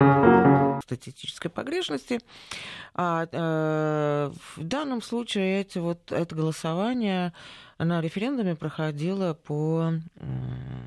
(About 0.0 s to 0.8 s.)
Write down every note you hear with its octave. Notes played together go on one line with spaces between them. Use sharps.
C#3
F#3 A#3
C#3